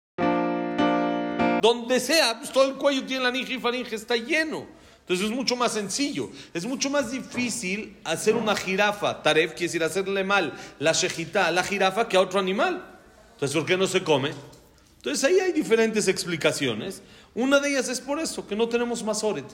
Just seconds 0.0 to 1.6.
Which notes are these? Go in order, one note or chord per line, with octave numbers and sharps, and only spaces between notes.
F3 A#3 D4
F3 A#3 D4
F3 A#3 D4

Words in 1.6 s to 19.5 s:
Donde sea, pues todo el cuello tiene la ninja y faringe, está lleno. Entonces es mucho más sencillo. Es mucho más difícil hacer una jirafa, taref, quiere decir hacerle mal la shejitá a la jirafa que a otro animal. Entonces, ¿por qué no se come? Entonces ahí hay diferentes explicaciones. Una de ellas es por eso, que no tenemos masoret.